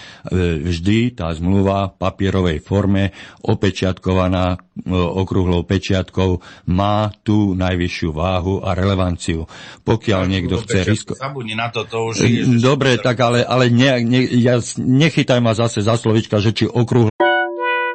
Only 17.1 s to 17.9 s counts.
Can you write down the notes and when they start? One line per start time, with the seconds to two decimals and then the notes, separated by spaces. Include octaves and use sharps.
17.20 F4 D5 F#5
17.58 B4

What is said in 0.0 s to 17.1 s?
Vždy tá zmluva v papierovej forme, opečiatkovaná okrúhlou pečiatkou, má tú najvyššiu váhu a relevanciu. Pokiaľ tak, niekto chce risko... Zabudni na to, to už je... Dobre, tak ale, ale ne, ne, ja, nechytaj ma zase za slovička, že či okrúhla